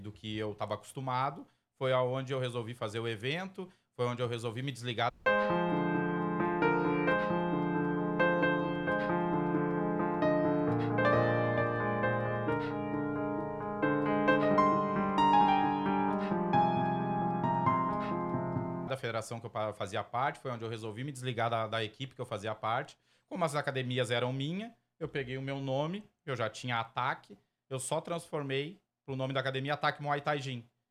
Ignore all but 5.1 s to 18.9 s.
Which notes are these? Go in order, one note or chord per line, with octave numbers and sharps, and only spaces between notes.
G#3 C5
F3
D3
D3
G#3
F3
D3 A#4
D3
G#3 C5
F3
D3
D3
G#3
F3 C5
D3 C5
D3
G#3 C5
F3
D3
D3
G#3
F3
D3 D#5
D3
A#2
G#3
C5
D5
A#2 D#5
G#3
A#2 D5
G#3
A#2 C5
G#3
D3 A#4
G#3
D3
G#3
D3
G#3
D3 C5
G#3
D3 C5
D#5
G3
C6
D3
G3
D3 A#5
G#5
G3
G5
D3
G3
G#3
F3
C3 G#5
C3
G#3
F3
C3 A#5
C3 C6
G#3
F3
C3
C3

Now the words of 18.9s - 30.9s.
da federação que eu fazia parte, foi onde eu resolvi me desligar da, da equipe que eu fazia parte. Como as academias eram minha, eu peguei o meu nome, eu já tinha ataque, eu só transformei pro nome da academia Ataque Muay Thai Gym.